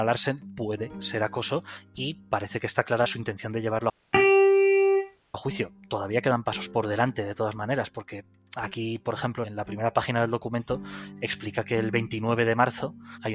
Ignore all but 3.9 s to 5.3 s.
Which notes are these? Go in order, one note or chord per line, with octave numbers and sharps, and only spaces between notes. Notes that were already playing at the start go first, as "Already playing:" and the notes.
G4